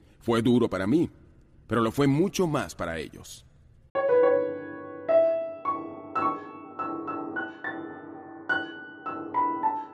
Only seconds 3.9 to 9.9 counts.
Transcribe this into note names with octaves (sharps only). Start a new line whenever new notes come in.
C#5
B4
C#5
E5
C#6
E6
C#6
E6
E6
F#6
A6
F#6
E6
B5
A5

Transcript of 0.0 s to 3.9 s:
fue duro para mí, pero lo fue mucho más para ellos.